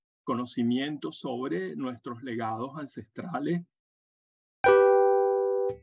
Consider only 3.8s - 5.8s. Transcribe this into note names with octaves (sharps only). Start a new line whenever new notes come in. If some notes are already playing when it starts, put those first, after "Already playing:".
G4 B4 G5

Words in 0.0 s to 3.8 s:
conocimiento sobre nuestros legados ancestrales